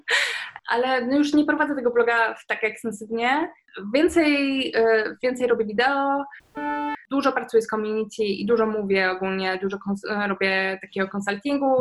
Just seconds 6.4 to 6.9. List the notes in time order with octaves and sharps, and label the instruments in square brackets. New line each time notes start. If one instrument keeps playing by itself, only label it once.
[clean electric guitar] D4 [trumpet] A4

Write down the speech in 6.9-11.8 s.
dużo pracuję z community i dużo mówię ogólnie, dużo e, robię takiego konsultingu.